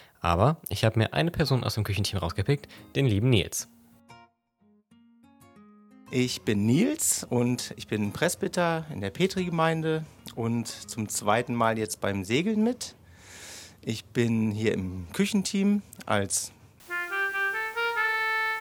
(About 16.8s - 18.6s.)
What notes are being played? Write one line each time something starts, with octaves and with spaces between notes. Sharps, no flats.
F4
G4
G4
A4
A#4
A4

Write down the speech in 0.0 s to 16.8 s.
Aber ich habe mir eine Person aus dem Küchenteam rausgepickt, den lieben Nils. Ich bin Nils und ich bin Presbyter in der Petri-Gemeinde und zum zweiten Mal jetzt beim Segeln mit. Ich bin hier im Küchenteam als